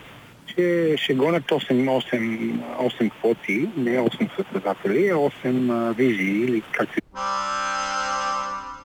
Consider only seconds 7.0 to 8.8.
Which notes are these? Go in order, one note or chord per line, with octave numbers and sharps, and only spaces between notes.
G3 C4 D4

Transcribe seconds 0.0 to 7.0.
че ще гонят 8, 8, 8 квоти, не 8 състезатели, а 8 визии или както